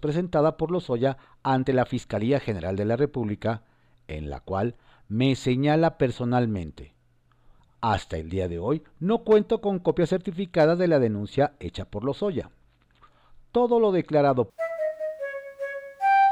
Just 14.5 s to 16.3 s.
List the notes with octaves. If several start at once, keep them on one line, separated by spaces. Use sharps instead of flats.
E5
D#5
D#5
C#5
C#5
G5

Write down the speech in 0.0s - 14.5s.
presentada por Lozoya ante la Fiscalía General de la República, en la cual me señala personalmente Hasta el día de hoy no cuento con copia certificada de la denuncia hecha por Lozoya. Todo lo declarado